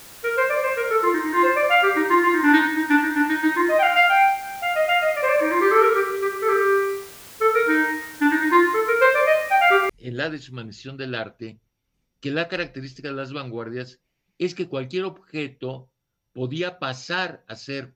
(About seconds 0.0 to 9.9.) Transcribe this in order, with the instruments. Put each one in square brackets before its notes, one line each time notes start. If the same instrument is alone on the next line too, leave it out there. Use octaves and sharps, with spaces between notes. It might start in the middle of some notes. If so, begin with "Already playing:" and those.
[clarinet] A#4
C5
D5
C5
A#4
A4
F4
D#4
D#4
F4
C5
D5
F5
G4
D#4
F4
F4
D#4
D4
D#4
D#4
D4
D#4
D4
D#4
D#4
F4
D#5
G5
F5
F5
G5
F5
D#5
F5
D#5
D5
C5
D5
D#4
F4
G4
A4
A#4
G4
G4
A4
G4
A4
A#4
D#4
D4
D#4
D#4
F4
A4
A#4
C5
D5
D#5
G5
F5
G4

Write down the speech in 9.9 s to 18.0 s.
en la deshumanización del arte que la característica de las vanguardias es que cualquier objeto podía pasar a ser